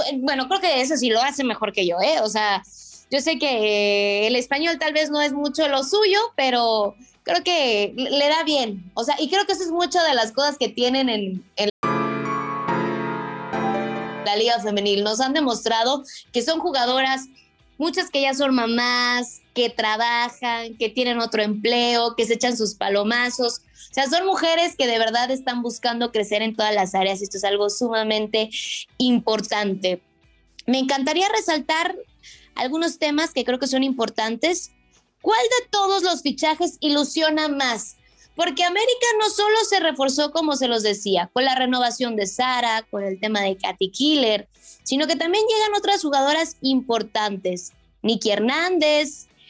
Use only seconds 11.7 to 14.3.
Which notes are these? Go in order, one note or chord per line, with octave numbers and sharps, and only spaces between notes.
C#3 F3 A3 E4 D6
C#6
C#3 F3 A3 E4 A#5
C#3 F3 A3 E4 G5
D5
D5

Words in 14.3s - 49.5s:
la liga femenil. Nos han demostrado que son jugadoras, muchas que ya son mamás, que trabajan, que tienen otro empleo, que se echan sus palomazos. O sea, son mujeres que de verdad están buscando crecer en todas las áreas. Esto es algo sumamente importante. Me encantaría resaltar algunos temas que creo que son importantes. ¿Cuál de todos los fichajes ilusiona más? Porque América no solo se reforzó, como se los decía, con la renovación de Sara, con el tema de Katy Killer, sino que también llegan otras jugadoras importantes. Nikki Hernández,